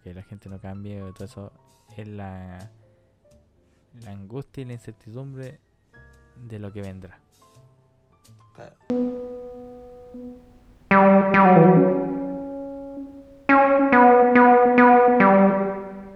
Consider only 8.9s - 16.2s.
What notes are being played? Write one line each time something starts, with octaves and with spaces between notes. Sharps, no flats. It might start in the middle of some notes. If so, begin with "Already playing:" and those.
Already playing: B3
G3
G3
F#3
E3
F#3
C#4
C#4
B3
B3
B3
G3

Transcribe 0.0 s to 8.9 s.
que la gente no cambie o todo eso es la, la angustia y la incertidumbre de lo que vendrá. Claro.